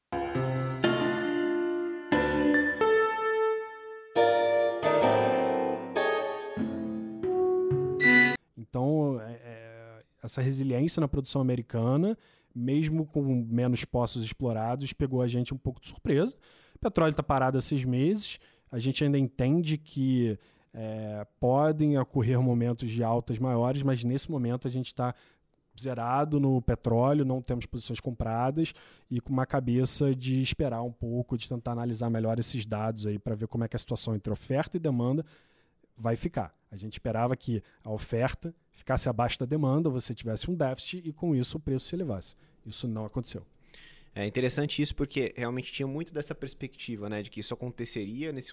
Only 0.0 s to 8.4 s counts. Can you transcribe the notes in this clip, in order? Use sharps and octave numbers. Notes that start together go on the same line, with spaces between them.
C#2
C3
A3 F4 D#5
D4
D2 D4 B4
A6
A4
G#2 F4 A#4 D5 F5
D#3 A3 D4 D#4
A2 F#3 B3 C4 A#4 A5
G#4 A4 C#5 D#5 G5
A3 C4 E4
F#4
C#3
B3 B6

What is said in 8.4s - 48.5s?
Então, é, é, essa resiliência na produção americana, mesmo com menos poços explorados, pegou a gente um pouco de surpresa. O petróleo está parado há seis meses. A gente ainda entende que é, podem ocorrer momentos de altas maiores, mas nesse momento a gente está zerado no petróleo, não temos posições compradas e com uma cabeça de esperar um pouco, de tentar analisar melhor esses dados aí para ver como é que a situação entre oferta e demanda vai ficar. A gente esperava que a oferta ficasse abaixo da demanda, você tivesse um déficit e com isso o preço se elevasse. Isso não aconteceu. É interessante isso porque realmente tinha muito dessa perspectiva, né, de que isso aconteceria nesse